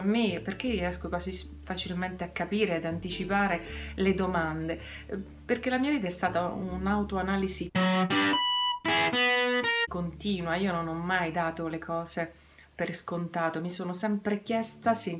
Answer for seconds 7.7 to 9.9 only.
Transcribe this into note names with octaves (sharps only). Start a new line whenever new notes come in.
F#3
G3 D4
B5
E4 G#4
B3
A#4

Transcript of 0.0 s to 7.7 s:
a me, perché riesco quasi facilmente a capire ed anticipare le domande, eh, perché la mia vita è stata un'autoanalisi